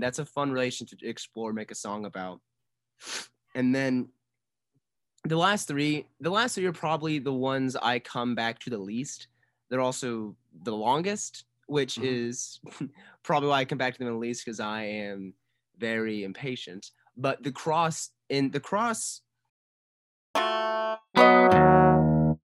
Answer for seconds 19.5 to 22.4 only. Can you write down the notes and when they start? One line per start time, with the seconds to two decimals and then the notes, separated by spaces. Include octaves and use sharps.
20.35 A3 F4 F#4
21.17 F#3 B3 B4 C#5 D#5
21.51 D#2 G#2 F3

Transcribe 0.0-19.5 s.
That's a fun relationship to explore, make a song about. And then the last three, the last three are probably the ones I come back to the least. They're also the longest, which mm-hmm. is probably why I come back to them the least because I am very impatient. But the cross in the cross